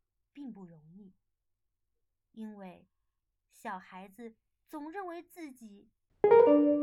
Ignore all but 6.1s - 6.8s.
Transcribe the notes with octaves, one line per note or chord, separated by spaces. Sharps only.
G#4
A#4
B4
D4 D5